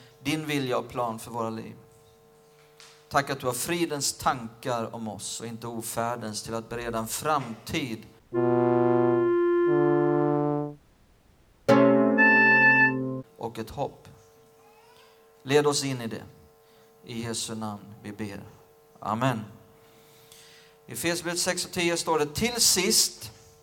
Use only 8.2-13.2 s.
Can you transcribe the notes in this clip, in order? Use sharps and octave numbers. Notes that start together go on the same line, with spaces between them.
B2 F4
D3
C3 A3 C#4
A5